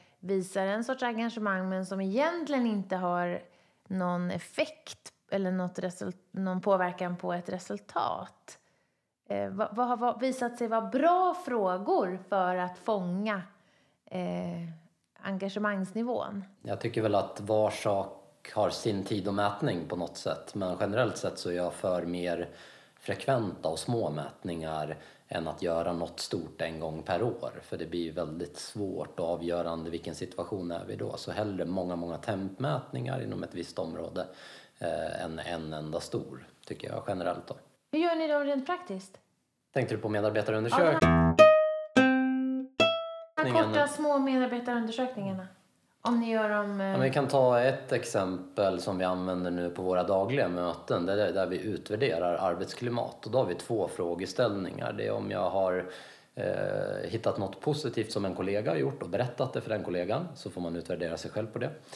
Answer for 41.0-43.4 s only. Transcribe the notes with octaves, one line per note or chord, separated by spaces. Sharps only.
E2
D#5
C4
E5